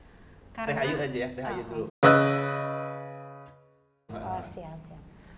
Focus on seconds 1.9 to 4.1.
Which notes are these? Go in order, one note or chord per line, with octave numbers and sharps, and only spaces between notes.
C#3 B4 D#5 E6 F#6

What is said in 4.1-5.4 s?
Oh, siap, siap.